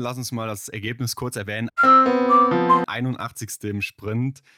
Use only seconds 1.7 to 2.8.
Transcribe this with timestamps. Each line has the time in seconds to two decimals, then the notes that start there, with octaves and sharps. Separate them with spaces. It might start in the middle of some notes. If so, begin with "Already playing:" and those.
1.77 F6
1.83 C4 E6
2.06 B3
2.29 D6
2.51 F3
2.69 C6